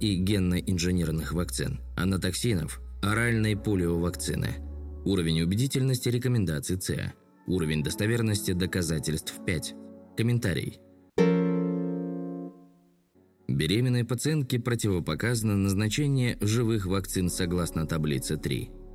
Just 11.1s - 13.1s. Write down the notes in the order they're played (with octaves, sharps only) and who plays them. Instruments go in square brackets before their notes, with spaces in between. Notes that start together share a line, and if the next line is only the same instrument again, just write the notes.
[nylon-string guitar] F3 C#4 A4 A#4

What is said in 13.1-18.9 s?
Беременной пациентке противопоказано назначение живых вакцин согласно таблице 3.